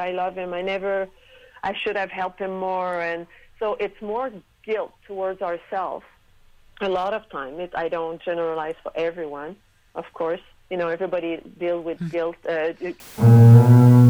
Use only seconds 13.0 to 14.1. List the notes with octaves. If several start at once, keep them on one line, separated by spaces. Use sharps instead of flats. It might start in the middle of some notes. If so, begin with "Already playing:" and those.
A#2
B2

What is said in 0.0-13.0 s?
I love him. I never, I should have helped him more. And so it's more guilt towards ourselves. A lot of time, it, I don't generalize for everyone, of course. You know, everybody deal with guilt, uh,